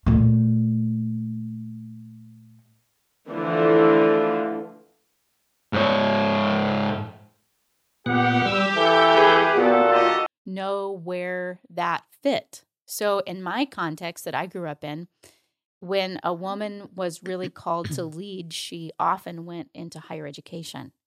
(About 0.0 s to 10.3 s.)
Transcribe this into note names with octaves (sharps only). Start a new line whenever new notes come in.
A#2 A3
D3 E3 F3 A3 D4 F4
G#2 C#5
A#2 B3 G4 F#5
G3 E6
E3 A4 G6
G#4 B4
A#2 B3 F#4 A4
D#4 F4 G4 D#5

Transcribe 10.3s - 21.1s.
know where that fit. So, in my context that I grew up in, when a woman was really called to lead, she often went into higher education.